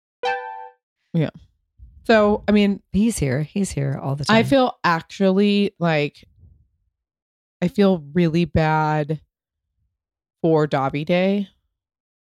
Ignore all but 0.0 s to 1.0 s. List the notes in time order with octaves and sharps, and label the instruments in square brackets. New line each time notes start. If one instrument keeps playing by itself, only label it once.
[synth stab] B4 G5 A5